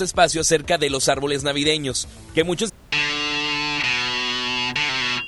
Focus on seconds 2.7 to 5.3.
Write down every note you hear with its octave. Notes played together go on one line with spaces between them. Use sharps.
D3
B2
D3
C3
B2